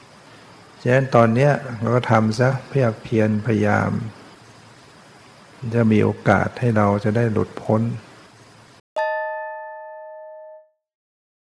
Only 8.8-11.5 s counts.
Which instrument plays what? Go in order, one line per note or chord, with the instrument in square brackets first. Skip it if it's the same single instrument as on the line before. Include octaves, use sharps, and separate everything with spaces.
[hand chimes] D#5 A5 A6